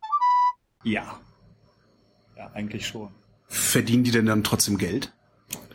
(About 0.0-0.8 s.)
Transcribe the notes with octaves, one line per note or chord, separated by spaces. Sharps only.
A5
D6
B5